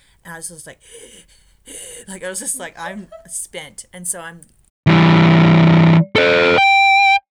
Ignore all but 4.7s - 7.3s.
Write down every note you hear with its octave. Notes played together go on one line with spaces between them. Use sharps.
E3 G3
A4 C5
G5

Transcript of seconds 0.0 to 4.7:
And I was just like, like I was just like, I'm spent. And so I'm